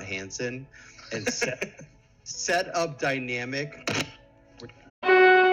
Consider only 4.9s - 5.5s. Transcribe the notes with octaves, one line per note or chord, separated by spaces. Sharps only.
F#4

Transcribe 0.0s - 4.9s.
Hanson and set set up dynamic where